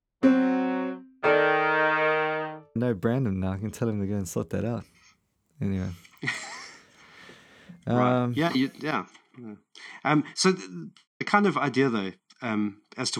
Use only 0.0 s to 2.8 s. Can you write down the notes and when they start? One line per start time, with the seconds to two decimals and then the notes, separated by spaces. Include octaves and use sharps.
0.23 F#3 C4
1.24 D#3 A4 D5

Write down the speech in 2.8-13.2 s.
know Brandon now. I can tell him to go and sort that out. Anyway. Right. Um, yeah, you, yeah. yeah. Um, so the, the kind of idea, though, um, as to